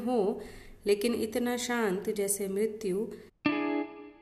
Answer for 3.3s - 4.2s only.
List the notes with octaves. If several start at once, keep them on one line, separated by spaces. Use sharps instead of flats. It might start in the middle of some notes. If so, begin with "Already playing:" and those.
D4 E4 G#4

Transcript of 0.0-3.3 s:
हो लेकिन इतना शांत जैसे मृत्यु,